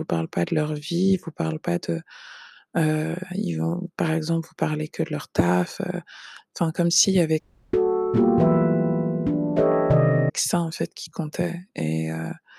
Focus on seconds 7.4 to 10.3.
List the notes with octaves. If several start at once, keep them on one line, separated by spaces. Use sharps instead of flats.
F#4 A4
G3 A#3 B3 F4 G4
E3 F#3 B4 E5
D4
G4 A4 B4 C#5 D#5 E5
C3 D#3 D5 D#5